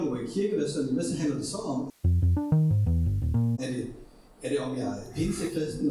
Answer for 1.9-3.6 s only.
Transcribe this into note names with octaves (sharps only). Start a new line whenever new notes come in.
F2
F2
D4
D#3
G#2
E2
G1
D#1
A#2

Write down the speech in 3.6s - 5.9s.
Er det er det om jeg er pinsekristen,